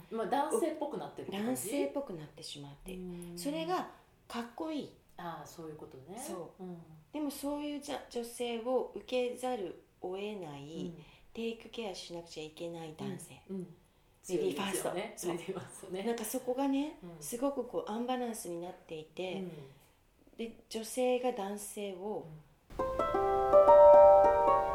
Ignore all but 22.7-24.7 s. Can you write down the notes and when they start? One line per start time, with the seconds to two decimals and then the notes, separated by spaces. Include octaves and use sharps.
22.79 C5
22.99 E5
23.14 G4
23.53 D5
23.68 A#5
23.93 G5
24.24 A#4
24.47 C#5